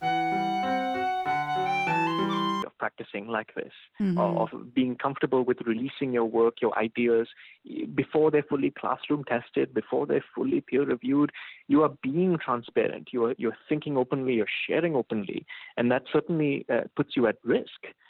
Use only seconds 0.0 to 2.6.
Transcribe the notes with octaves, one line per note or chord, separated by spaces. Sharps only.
E3 F#5
G3
C4
F#4
D3 F#5
F#5
F#3
G5
E3 A5
C6
G3
D6
C6